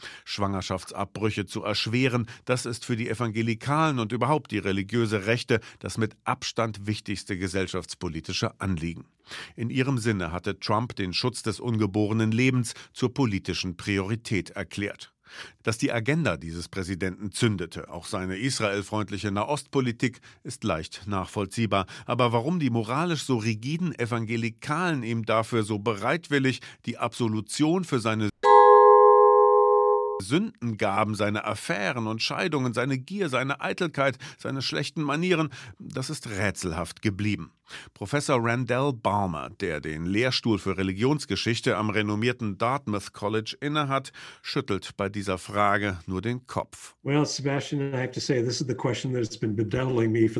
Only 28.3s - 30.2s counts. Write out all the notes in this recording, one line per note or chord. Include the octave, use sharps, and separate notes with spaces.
G#4 B4 G#5 A#5 C6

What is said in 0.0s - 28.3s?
Schwangerschaftsabbrüche zu erschweren, das ist für die Evangelikalen und überhaupt die religiöse Rechte das mit Abstand wichtigste gesellschaftspolitische Anliegen. In ihrem Sinne hatte Trump den Schutz des ungeborenen Lebens zur politischen Priorität erklärt. Dass die Agenda dieses Präsidenten zündete, auch seine israelfreundliche Nahostpolitik, ist leicht nachvollziehbar. Aber warum die moralisch so rigiden Evangelikalen ihm dafür so bereitwillig die Absolution für seine